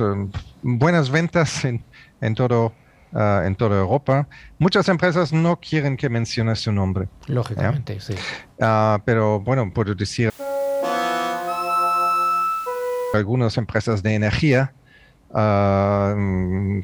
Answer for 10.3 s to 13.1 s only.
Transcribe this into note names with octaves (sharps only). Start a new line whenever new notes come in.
C#4
E3 F3 B3
E6
B4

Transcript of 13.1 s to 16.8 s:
algunas empresas de energía Mm,